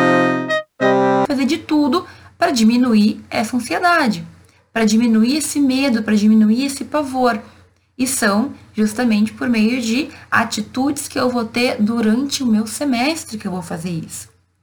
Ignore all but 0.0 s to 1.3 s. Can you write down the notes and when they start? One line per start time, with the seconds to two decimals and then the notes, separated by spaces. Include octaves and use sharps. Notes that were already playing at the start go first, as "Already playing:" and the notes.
Already playing: C3 F3 D#4
0.47 D#5
0.79 C3 G3 C4 D#5